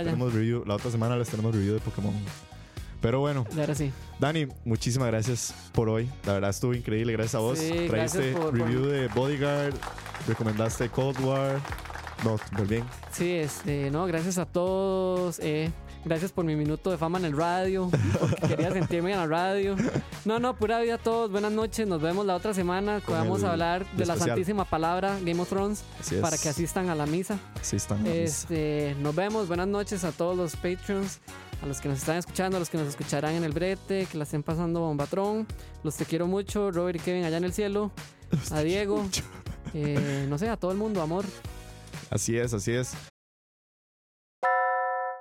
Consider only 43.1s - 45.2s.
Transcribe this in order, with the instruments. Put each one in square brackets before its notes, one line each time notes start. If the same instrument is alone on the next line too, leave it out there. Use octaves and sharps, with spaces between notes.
[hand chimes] C5 F#5 B5 E6 A6